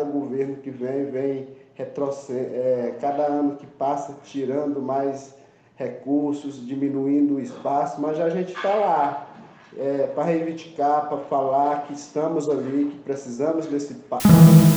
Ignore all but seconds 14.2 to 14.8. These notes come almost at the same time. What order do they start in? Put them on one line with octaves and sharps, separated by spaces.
G#3 E3 D#3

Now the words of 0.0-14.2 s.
governo que vem, vem retrocedendo, é, cada ano que passa tirando mais recursos, diminuindo o espaço, mas a gente está lá é, para reivindicar, para falar que estamos ali, que precisamos desse,